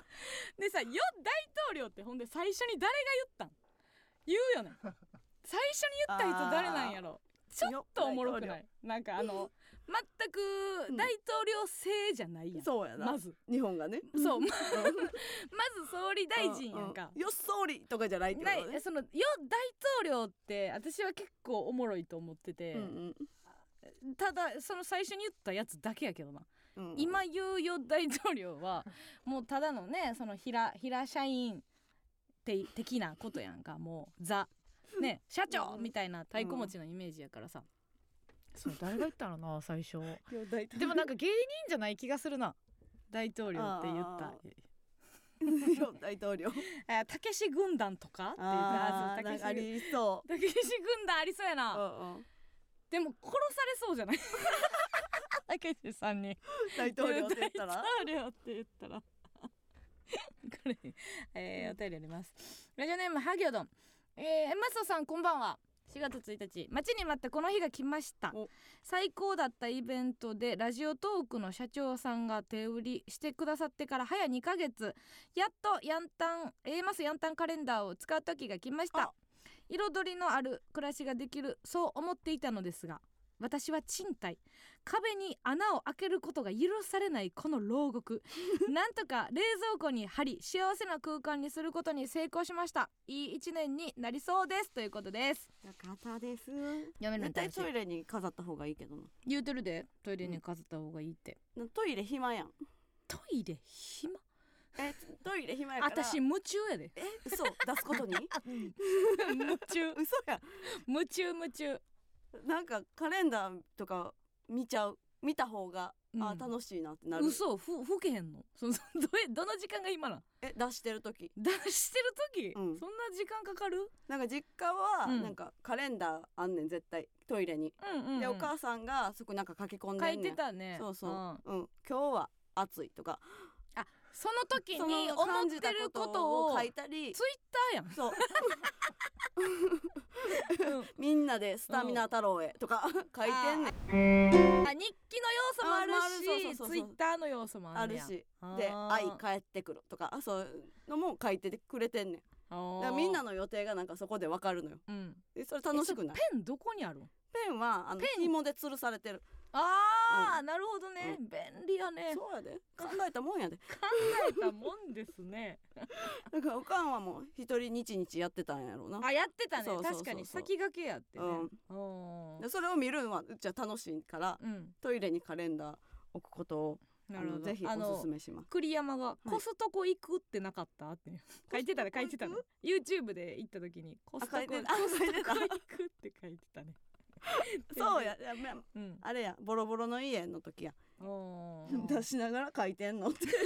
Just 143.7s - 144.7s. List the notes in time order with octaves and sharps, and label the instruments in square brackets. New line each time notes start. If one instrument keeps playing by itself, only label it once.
[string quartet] G3
[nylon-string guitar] F4 F#4 C5